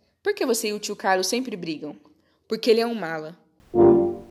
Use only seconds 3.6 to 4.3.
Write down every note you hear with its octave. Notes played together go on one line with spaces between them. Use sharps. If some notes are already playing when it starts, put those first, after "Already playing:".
F#2 D3 G3 A#3 F4